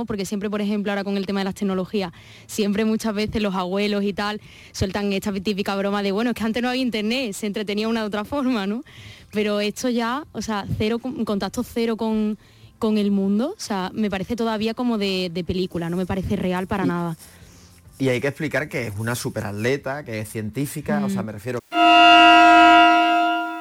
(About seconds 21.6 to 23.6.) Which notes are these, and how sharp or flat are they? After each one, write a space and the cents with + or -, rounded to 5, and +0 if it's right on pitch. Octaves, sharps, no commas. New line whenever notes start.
E4 -25 F5 +0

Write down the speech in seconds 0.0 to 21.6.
Porque siempre, por ejemplo, ahora con el tema de las tecnologías, siempre muchas veces los abuelos y tal sueltan esta típica broma de, bueno, es que antes no había internet, se entretenía de una de otra forma, ¿no? Pero esto ya, o sea, cero, contacto cero con con el mundo, o sea, me parece todavía como de, película, no me parece real para nada. Y hay que explicar que es una superatleta, que es científica, o sea, me refiero